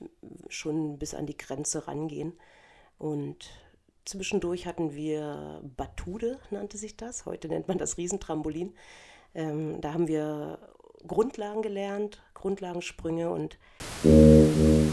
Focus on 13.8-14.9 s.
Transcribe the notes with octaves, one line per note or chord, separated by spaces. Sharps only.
D#2
D#2